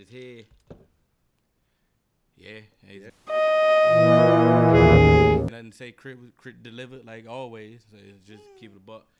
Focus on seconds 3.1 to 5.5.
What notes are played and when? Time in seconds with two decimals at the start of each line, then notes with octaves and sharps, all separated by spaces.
3.31 D#5
3.87 A#2 E3
4.71 A1 D#2 G#4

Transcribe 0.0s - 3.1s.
is here. Yeah, there's Yeah.